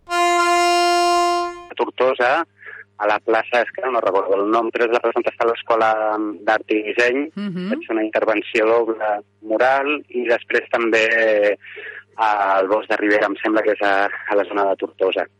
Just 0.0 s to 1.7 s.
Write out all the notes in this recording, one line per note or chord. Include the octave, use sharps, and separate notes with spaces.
F4
F4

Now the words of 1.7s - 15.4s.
a Tortosa a la plaça, és que no recordo el nom, però és la plaça on està l'Escola d'Art i Disseny. Uh -huh. Vaig fer una intervenció doble mural i després també al Bosc de Ribera, em sembla que és a, a la zona de Tortosa.